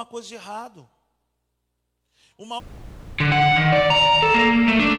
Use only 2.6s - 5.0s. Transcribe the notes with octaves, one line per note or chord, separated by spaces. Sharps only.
D3
F#5
D#3
D5
A#5
A4
A#3
A3
D4